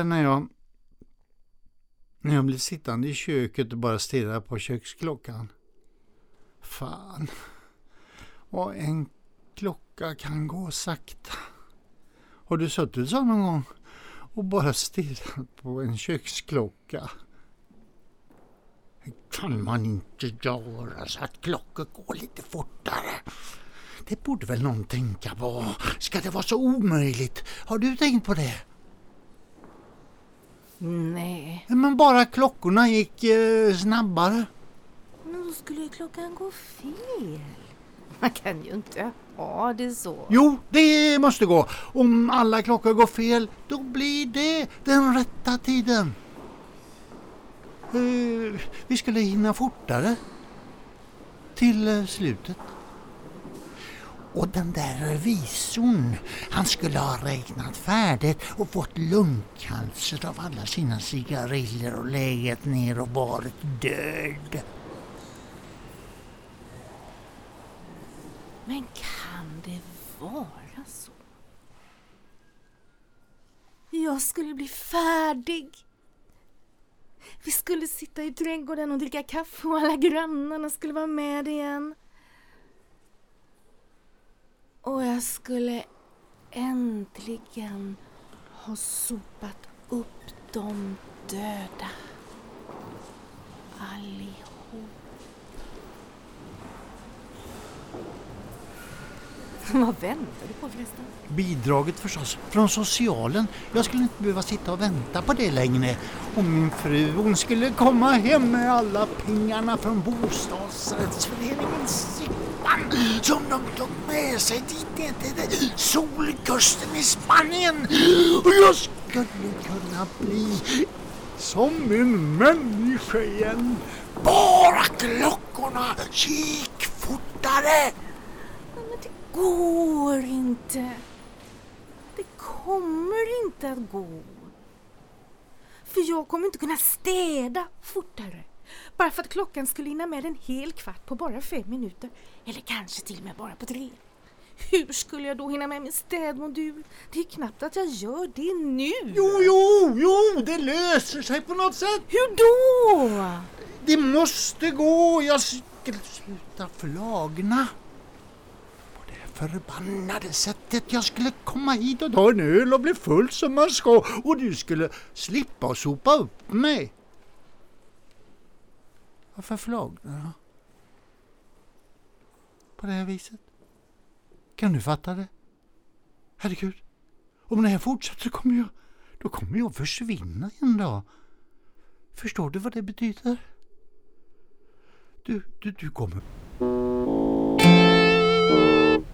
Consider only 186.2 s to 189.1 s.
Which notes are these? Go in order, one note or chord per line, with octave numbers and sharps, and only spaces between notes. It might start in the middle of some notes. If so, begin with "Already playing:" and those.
B2
A1
F3 A4 E5 G5
D#2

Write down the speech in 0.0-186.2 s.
när jag när jag blir sittande i köket och bara stirrar på köksklockan. Fan. Och en klocka kan gå sakta. Har du suttit så någon gång och bara stirrat på en köksklocka? kan man inte göra så att klockor går lite fortare. Det borde väl någon tänka på. Ska det vara så omöjligt? Har du tänkt på det? Nej. Men bara klockorna gick eh, snabbare. Men då skulle ju klockan gå fel. Man kan ju inte ha det så. Jo, det måste gå. Om alla klockor går fel, då blir det den rätta tiden. Uh, vi skulle hinna fortare till uh, slutet. Och den där revisorn, han skulle ha räknat färdigt och fått lungcancer av alla sina cigariller och legat ner och varit död. Men kan det vara så? Jag skulle bli färdig. Vi skulle sitta i trädgården och dricka kaffe och alla grannarna skulle vara med igen. Och jag skulle äntligen ha sopat upp de döda. Allihop. Vad väntar du på förresten? Bidraget förstås, från socialen. Jag skulle inte behöva sitta och vänta på det längre. Och min fru, hon skulle komma hem med alla pengarna från bostadsrättsföreningens Sippan som de tog med sig dit ner till solkusten i Spanien. Och jag skulle kunna bli som en människa igen. Bara klockorna gick fortare går inte. Det kommer inte att gå. För jag kommer inte kunna städa fortare. Bara för att klockan skulle hinna med en hel kvart på bara fem minuter. Eller kanske till och med bara på tre. Hur skulle jag då hinna med min städmodul? Det är knappt att jag gör det nu. Jo, jo, jo, det löser sig på något sätt. Hur då? Det måste gå. Jag ska sluta flagna förbannade sättet jag skulle komma hit och ta en öl och bli full som man ska och du skulle slippa att sopa upp mig. Varför flagnar jag? På det här viset? Kan du fatta det? Herregud, om det här fortsätter kommer jag, då kommer jag försvinna en dag. Förstår du vad det betyder? Du, du, du kommer